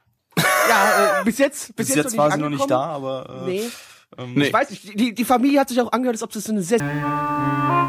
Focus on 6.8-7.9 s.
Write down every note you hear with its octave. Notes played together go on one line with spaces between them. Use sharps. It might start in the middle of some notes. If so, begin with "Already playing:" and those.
Already playing: D3
D4
C#3
F4